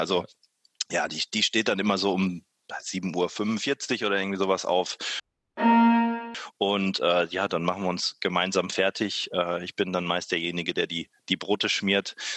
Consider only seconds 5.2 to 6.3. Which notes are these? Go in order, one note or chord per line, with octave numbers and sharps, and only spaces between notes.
A#3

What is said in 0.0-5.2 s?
Also ja, die, die steht dann immer so um 7.45 Uhr oder irgendwie sowas auf.